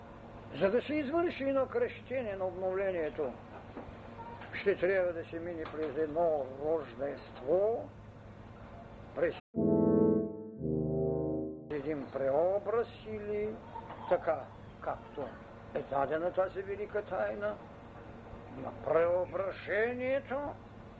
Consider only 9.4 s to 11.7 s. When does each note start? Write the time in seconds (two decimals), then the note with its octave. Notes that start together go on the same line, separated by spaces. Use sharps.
9.56 E2 G#2 A3
10.58 D#2 C3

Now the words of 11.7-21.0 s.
един преобраз или така, както е дадена тази велика тайна на преображението